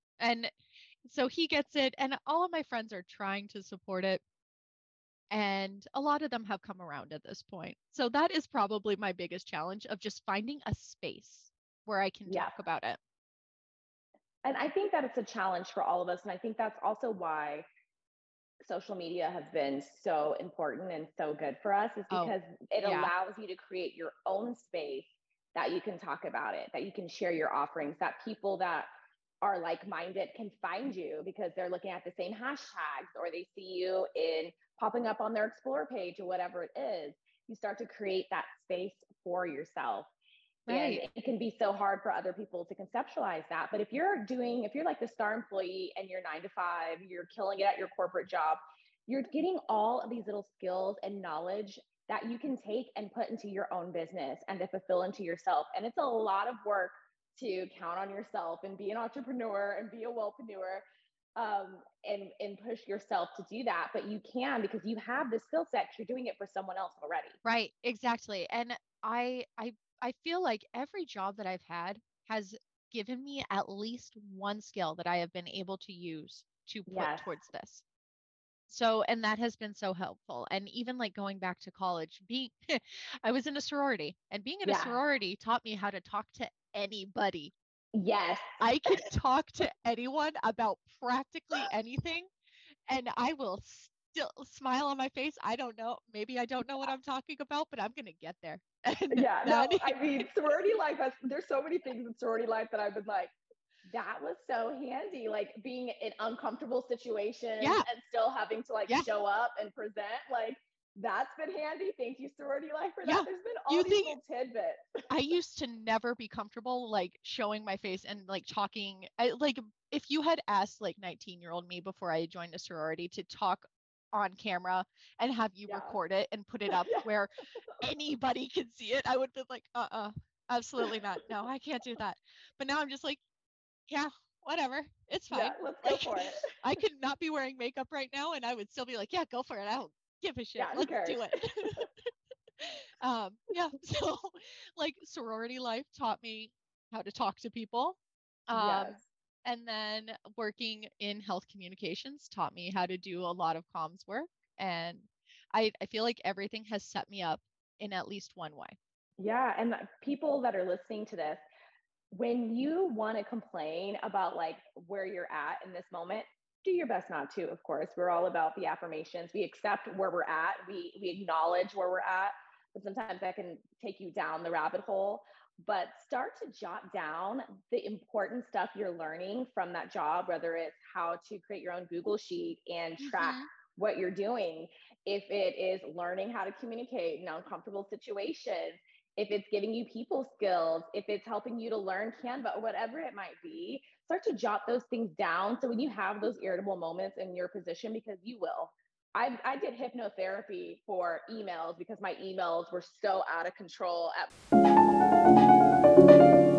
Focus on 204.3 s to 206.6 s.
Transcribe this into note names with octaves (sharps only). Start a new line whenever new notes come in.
F3 G#3 C#4 F5
G#5
A5
G#5
F#5
F5
C#3 F3 A3 D4 F4 F#5
G#5
F#5
F5
F#5
D5
D3 F#3 C#4 F4 D5
D5
F5
D5